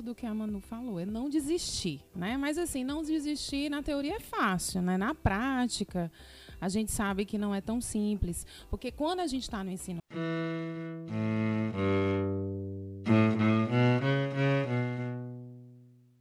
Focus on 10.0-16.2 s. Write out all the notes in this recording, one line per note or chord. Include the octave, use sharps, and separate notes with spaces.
E3
A2
G2
A2
A2
B2
C#3
C#3
B2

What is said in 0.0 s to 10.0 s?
do que a Manu falou, é não desistir, né? Mas assim, não desistir na teoria é fácil, né? Na prática, a gente sabe que não é tão simples, porque quando a gente está no ensino